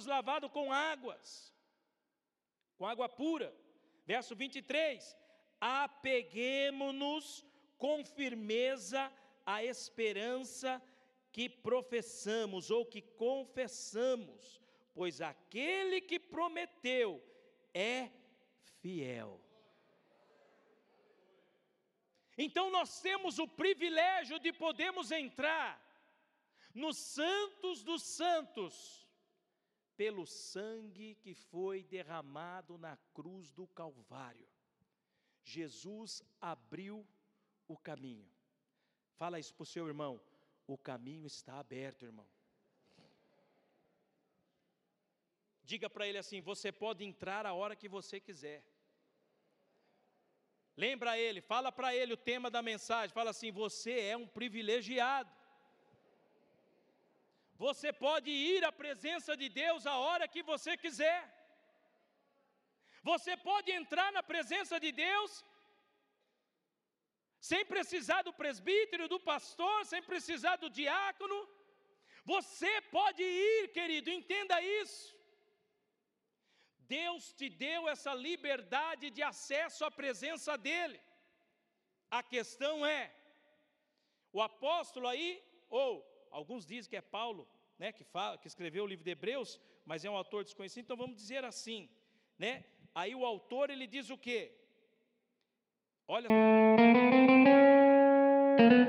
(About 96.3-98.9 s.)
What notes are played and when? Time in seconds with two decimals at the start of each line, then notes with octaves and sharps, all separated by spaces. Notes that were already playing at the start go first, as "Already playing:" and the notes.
Already playing: A3
96.78 A#3
96.94 B3
97.12 C4
97.28 C4
97.45 C#4
98.59 A#3
98.70 B3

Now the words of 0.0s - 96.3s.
lavados com águas, com água pura. Verso 23: Apeguemo-nos com firmeza à esperança que professamos ou que confessamos, pois aquele que prometeu é fiel. Então nós temos o privilégio de podermos entrar nos santos dos santos pelo sangue que foi derramado na cruz do Calvário. Jesus abriu o caminho. Fala isso para o seu irmão. O caminho está aberto, irmão. Diga para ele assim: você pode entrar a hora que você quiser. Lembra ele, fala para ele o tema da mensagem. Fala assim: você é um privilegiado. Você pode ir à presença de Deus a hora que você quiser. Você pode entrar na presença de Deus sem precisar do presbítero, do pastor, sem precisar do diácono. Você pode ir, querido, entenda isso. Deus te deu essa liberdade de acesso à presença dEle. A questão é, o apóstolo aí, ou alguns dizem que é Paulo, né, que, fala, que escreveu o livro de Hebreus, mas é um autor desconhecido, então vamos dizer assim, né? Aí o autor ele diz o quê? Olha